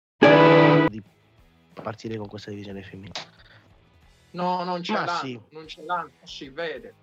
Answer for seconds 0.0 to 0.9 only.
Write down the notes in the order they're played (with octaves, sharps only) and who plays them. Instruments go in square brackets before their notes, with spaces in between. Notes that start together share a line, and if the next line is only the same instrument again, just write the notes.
[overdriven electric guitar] D#3 D4 [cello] E4 B4 [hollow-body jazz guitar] G#4 D5